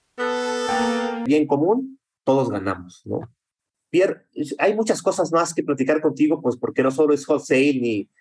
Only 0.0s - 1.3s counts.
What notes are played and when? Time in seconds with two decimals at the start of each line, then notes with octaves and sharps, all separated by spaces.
0.19 B3 A4
0.69 A#3 B3 G5 A6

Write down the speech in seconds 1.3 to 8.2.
bien común, todos ganamos, ¿no? Pierre, hay muchas cosas más que platicar contigo, pues porque no solo es Hot Sale ni,